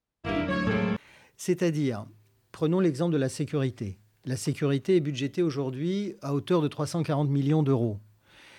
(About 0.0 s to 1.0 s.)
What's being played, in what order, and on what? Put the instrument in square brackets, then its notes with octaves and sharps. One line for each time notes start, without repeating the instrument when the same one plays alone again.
[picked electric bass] G#1 G2 [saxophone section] A#3 E4
[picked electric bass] E2 B2 D4
[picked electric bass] D2 [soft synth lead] F#3 [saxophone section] C#5
[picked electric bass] A2 G#3 [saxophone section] A#3 C4 A4